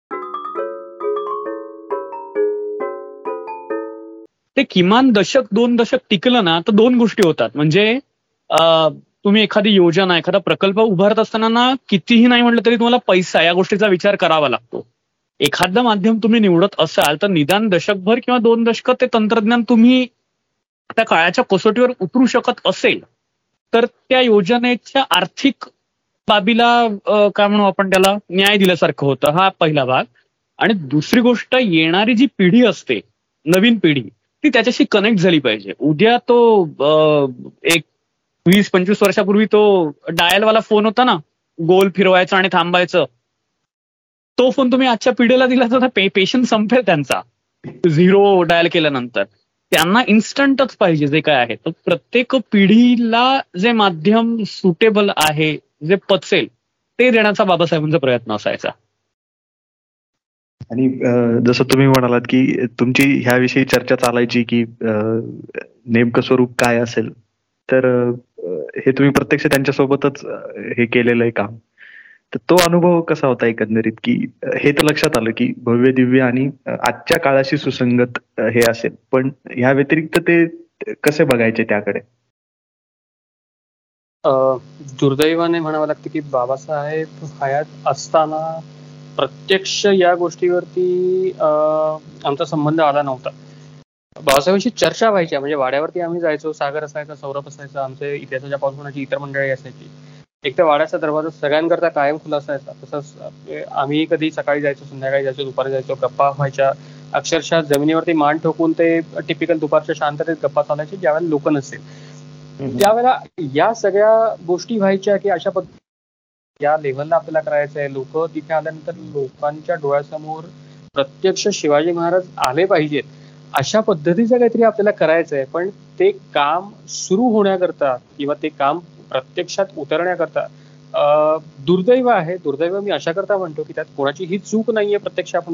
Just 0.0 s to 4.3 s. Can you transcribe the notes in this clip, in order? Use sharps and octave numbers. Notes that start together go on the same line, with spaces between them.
D4 F#4 B4 E6
D#6
D6
D#6
F4 A4 C#5 E6
F4 G#4 C#5 D#6
D6
C6
C#6
E4 A4 C#5
D4 G4 A#4 C#5 B5
A#5
D#4 G#4 C5
C#4 F#4 A#4 C#5
C#4 F4 A4 C5 B5
A5
E4 A4 C#5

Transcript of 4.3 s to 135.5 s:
ते किमान दशक दोन दशक टिकलं ना तर दोन गोष्टी होतात. म्हणजे तुम्ही एखादी योजना एखादा प्रकल्प उभारत असताना ना कितीही नाही म्हटलं तरी तुम्हाला पैसा या गोष्टीचा विचार करावा लागतो. एखादं माध्यम तुम्ही निवडत असाल तर निदान दशकभर किंवा दोन दशक ते तंत्रज्ञान तुम्ही त्या काळाच्या कसोटीवर उतरू शकत असेल तर त्या योजनेच्या आर्थिक बाबीला काय म्हणू आपण त्याला न्याय दिल्यासारखं होतं हा पहिला भाग. आणि दुसरी गोष्ट येणारी जी पिढी असते नवीन पिढी ती त्याच्याशी कनेक्ट झाली पाहिजे. उद्या तो एक वीस पंचवीस वर्षापूर्वी तो डायलवाला फोन होता ना गोल फिरवायचा आणि थांबायचं तो फोन तुम्ही आजच्या पिढीला दिला तर पेशन्स संपेल त्यांचा. झिरो डायल केल्यानंतर. त्यांना इन्स्टंटच पाहिजे जे काय आहे. तर प्रत्येक पिढीला जे माध्यम सुटेबल आहे जे पचेल ते देण्याचा बाबासाहेबांचा प्रयत्न असायचा. आणि जसं तुम्ही म्हणालात की तुमची ह्याविषयी चर्चा चालायची की नेमकं स्वरूप काय असेल? तर हे तुम्ही प्रत्यक्ष त्यांच्यासोबतच हे केलेलं आहे काम तर तो अनुभव कसा होता एकंदरीत? की हे तर लक्षात आलं की भव्य दिव्य आणि आजच्या काळाशी सुसंगत हे असेल. पण ह्या व्यतिरिक्त ते कसे बघायचे त्याकडे? दुर्दैवाने म्हणावं लागतं की बाबासाहेब हयात असताना प्रत्यक्ष या गोष्टीवरती आमचा संबंध आला नव्हता. बाबासाहेबांशी चर्चा व्हायच्या म्हणजे वाड्यावरती आम्ही जायचो सागर असायचा सौरभ असायचा आमचे इतिहासाच्या पावसाची इतर मंडळी असायची. एक तर वाड्याचा दरवाजा सगळ्यांकरता कायम खुला असायचा. तसंच आम्ही कधी सकाळी जायचो संध्याकाळी जायचो दुपारी जायचो गप्पा व्हायच्या. अक्षरशः जमिनीवरती मान ठोकून ते टिपिकल दुपारच्या शांततेत गप्पा चालायचे ज्यावेळेला लोक नसेल. त्यावेळेला या सगळ्या गोष्टी व्हायच्या की अशा पद्धती या लेव्हलला आपल्याला करायचं आहे लोक तिथे आल्यानंतर लोकांच्या डोळ्यासमोर प्रत्यक्ष शिवाजी महाराज आले पाहिजेत. अशा पद्धतीचं काहीतरी आपल्याला करायचं आहे पण ते काम सुरू होण्याकरता किंवा ते काम प्रत्यक्षात उतरण्याकरता दुर्दैव आहे दुर्दैव मी अशा करता म्हणतो की त्यात कोणाची ही चूक नाहीये प्रत्यक्ष आपण